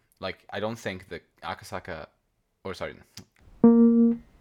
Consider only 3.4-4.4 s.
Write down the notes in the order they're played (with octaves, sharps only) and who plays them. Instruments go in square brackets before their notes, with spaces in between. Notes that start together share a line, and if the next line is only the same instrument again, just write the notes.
[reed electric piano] A#3